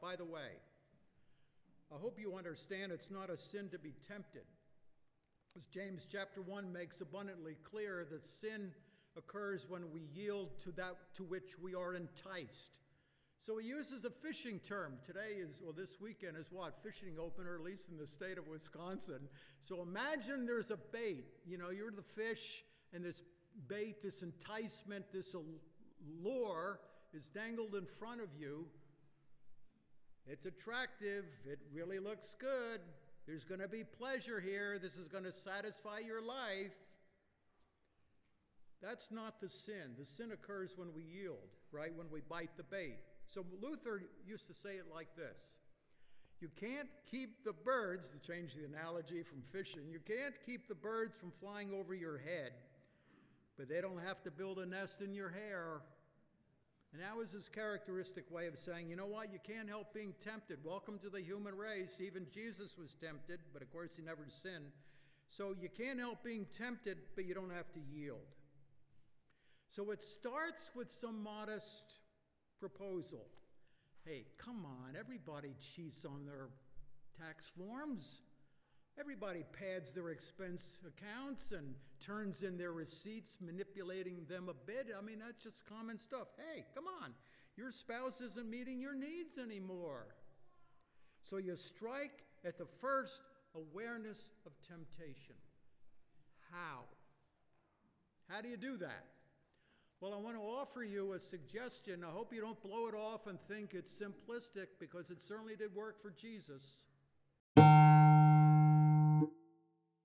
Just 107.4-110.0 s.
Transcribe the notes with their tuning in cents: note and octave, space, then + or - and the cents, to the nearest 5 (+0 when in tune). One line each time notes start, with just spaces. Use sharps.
D#3 -35